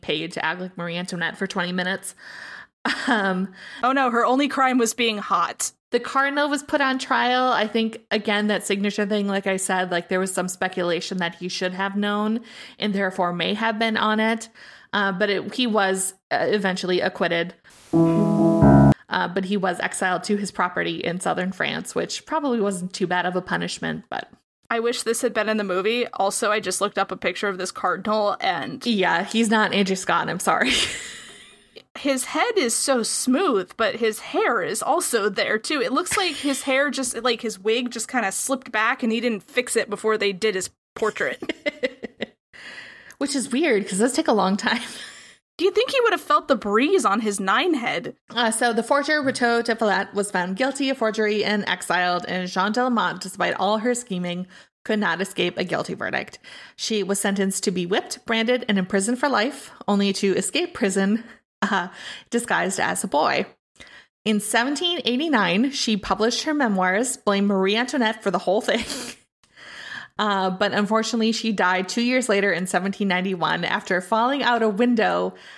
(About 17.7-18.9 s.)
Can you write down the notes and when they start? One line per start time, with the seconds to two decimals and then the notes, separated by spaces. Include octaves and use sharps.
17.93 E3
18.16 G#3
18.38 E3
18.62 C#2